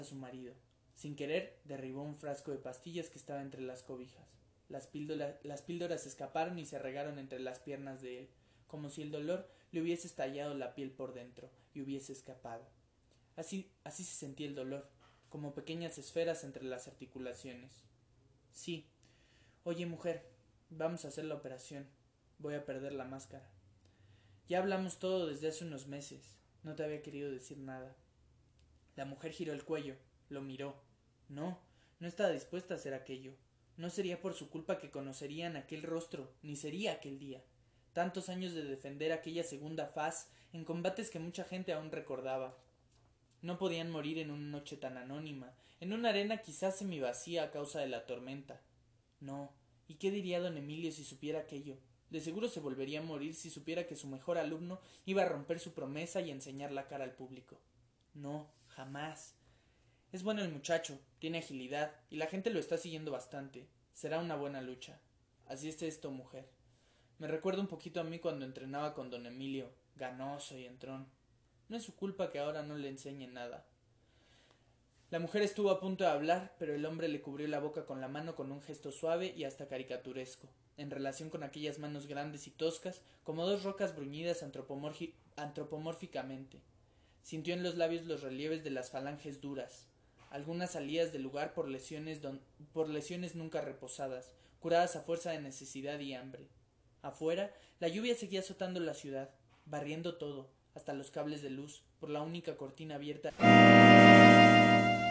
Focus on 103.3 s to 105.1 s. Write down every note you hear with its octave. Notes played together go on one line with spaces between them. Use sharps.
A#2 G3 B3 D#4 F5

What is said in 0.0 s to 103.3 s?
su marido. Sin querer, derribó un frasco de pastillas que estaba entre las cobijas. Las, píldora- las píldoras escaparon y se regaron entre las piernas de él, como si el dolor le hubiese estallado la piel por dentro y hubiese escapado. Así, así se sentía el dolor, como pequeñas esferas entre las articulaciones. Sí. Oye, mujer, vamos a hacer la operación. Voy a perder la máscara. Ya hablamos todo desde hace unos meses. No te había querido decir nada. La mujer giró el cuello, lo miró. No, no estaba dispuesta a hacer aquello. No sería por su culpa que conocerían aquel rostro, ni sería aquel día. Tantos años de defender aquella segunda faz en combates que mucha gente aún recordaba. No podían morir en una noche tan anónima, en una arena quizás semivacía a causa de la tormenta. No. ¿Y qué diría don Emilio si supiera aquello? De seguro se volvería a morir si supiera que su mejor alumno iba a romper su promesa y enseñar la cara al público. No, jamás. Es bueno el muchacho, tiene agilidad, y la gente lo está siguiendo bastante. Será una buena lucha. Así es esto, mujer. Me recuerda un poquito a mí cuando entrenaba con don Emilio, ganoso y entrón. No es su culpa que ahora no le enseñe nada. La mujer estuvo a punto de hablar, pero el hombre le cubrió la boca con la mano con un gesto suave y hasta caricaturesco, en relación con aquellas manos grandes y toscas, como dos rocas bruñidas antropomórficamente. Sintió en los labios los relieves de las falanges duras, algunas salidas del lugar por lesiones, por lesiones nunca reposadas, curadas a fuerza de necesidad y hambre. Afuera, la lluvia seguía azotando la ciudad, barriendo todo, hasta los cables de luz. Por la única cortina abierta